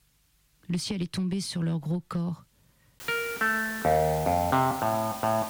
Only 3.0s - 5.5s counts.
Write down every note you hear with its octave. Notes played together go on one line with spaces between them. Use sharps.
A#4
A3
D#2
F2
C3
A2
A2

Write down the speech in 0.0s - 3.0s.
Le ciel est tombé sur leurs gros corps.